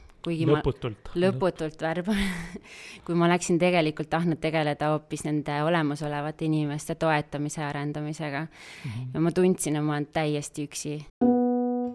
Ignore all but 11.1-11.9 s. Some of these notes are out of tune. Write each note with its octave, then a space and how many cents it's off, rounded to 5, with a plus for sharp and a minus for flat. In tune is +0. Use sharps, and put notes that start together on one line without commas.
B3 -10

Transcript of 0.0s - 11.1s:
kuigi lõputult. ma lõputult värban kui ma oleksin tegelikult tahtnud tegeleda hoopis nende olemasolevate inimeste toetamise ja arendamisega mm. -hmm. ja ma tundsin, et ma olen täiesti üksi